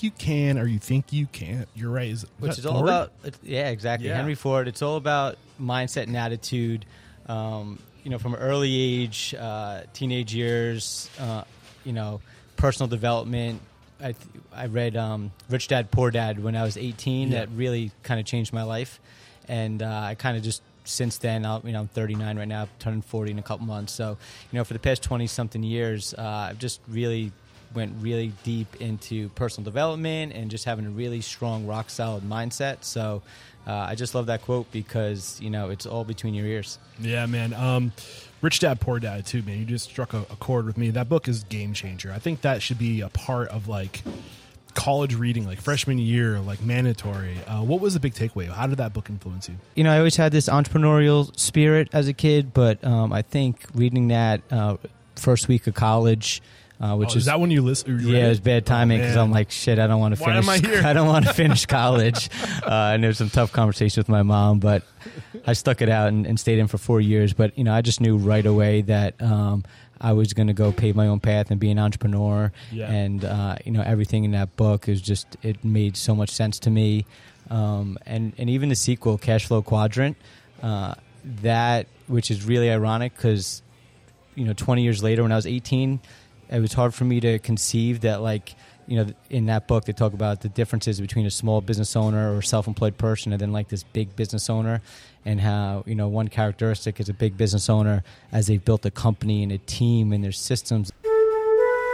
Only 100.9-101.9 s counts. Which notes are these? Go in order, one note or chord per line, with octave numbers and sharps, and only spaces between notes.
A4
A4
B4